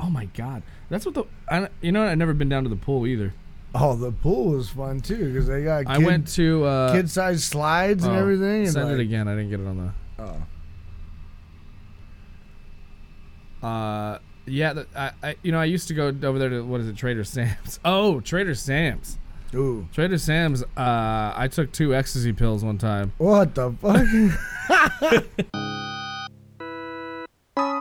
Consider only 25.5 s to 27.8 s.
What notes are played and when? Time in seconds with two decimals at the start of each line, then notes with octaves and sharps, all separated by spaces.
25.54 C#2 G#2 G5 D#6 F#6
26.60 E4 B4
27.57 C#4 A5 B5 D#6 E6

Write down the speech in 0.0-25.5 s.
Oh my god, that's what the. I, you know, what? I've never been down to the pool either. Oh, the pool was fun too because they got. I went to uh, kid-sized slides and oh, everything. And Send like, it again. I didn't get it on the. Oh. Uh, yeah, the, I, I, you know, I used to go over there to what is it, Trader Sam's? Oh, Trader Sam's. Ooh. Trader Sam's. Uh, I took two ecstasy pills one time, What the fuck?